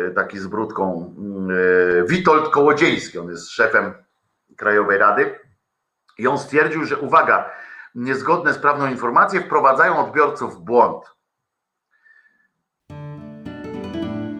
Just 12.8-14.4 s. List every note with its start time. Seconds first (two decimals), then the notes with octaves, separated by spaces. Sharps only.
12.90 D3
13.17 A3 D4
13.45 B2 D4
13.64 A4
13.73 G3 B3 D4
13.84 B4
13.93 E4
14.02 A2 D4